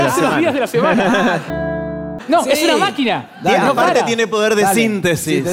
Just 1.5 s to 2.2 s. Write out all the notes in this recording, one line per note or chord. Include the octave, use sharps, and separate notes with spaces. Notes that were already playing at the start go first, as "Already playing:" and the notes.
Already playing: D2 D3 F3 E4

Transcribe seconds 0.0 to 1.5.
la semana. los días de la semana.